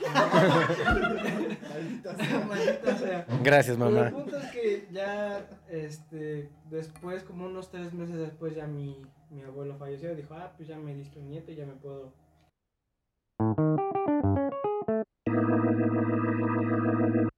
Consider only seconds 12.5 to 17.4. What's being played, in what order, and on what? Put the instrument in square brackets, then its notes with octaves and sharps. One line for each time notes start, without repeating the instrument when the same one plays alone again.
[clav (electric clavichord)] A2
D#3
G4
G4
D4
G2
C#4
C#5
G#4
A3
[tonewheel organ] A2 A#3 B3 D#4 E4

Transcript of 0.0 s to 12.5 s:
¿no? Maldita sea. Maldita sea. Gracias, Pero el mamá. punto es que ya, este, después, como unos tres meses después, ya mi, mi abuelo falleció. Dijo, ah, pues ya me diste un nieto y ya me puedo